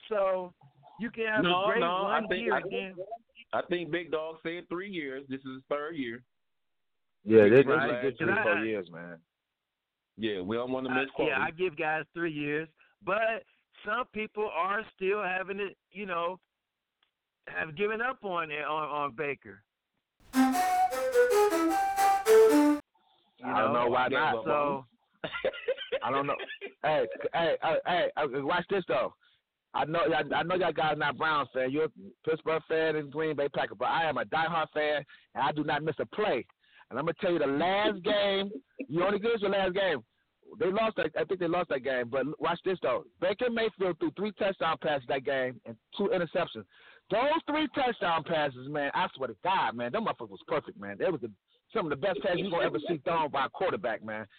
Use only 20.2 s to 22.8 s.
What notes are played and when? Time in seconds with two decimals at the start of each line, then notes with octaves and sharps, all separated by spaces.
20.34 C4
20.52 F#5
20.91 C5
21.12 B4
21.30 G#4
21.51 E4
21.69 G5
21.96 G5
22.26 A4
22.49 D4